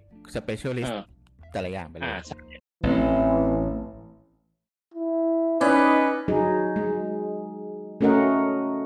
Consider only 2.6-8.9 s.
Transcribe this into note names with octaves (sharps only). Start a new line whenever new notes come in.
A1 E3 C4
E4
C#4 D#4 B4 D5 D#5
F#3 D#4 G#4
G#3
A3 C#4 F#4 A#4 D#5 F#5